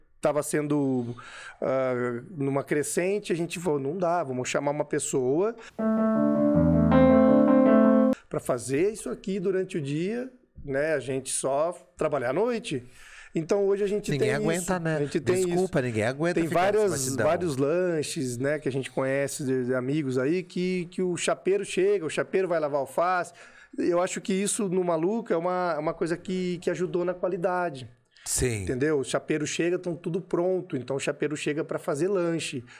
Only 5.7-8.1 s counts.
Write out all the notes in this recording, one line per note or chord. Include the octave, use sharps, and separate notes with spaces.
A3
A3
D3
D3
E2
A3
C4
A3
D3
C4
A3
C4